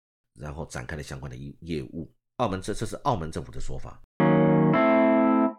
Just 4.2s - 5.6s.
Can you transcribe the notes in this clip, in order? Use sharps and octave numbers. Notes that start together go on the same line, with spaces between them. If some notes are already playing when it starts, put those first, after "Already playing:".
Already playing: D#3 F#3 A#3 C#4
A3 C4 E4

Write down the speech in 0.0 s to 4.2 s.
然后展开了相关的业业务。澳门这这是澳门政府的说法。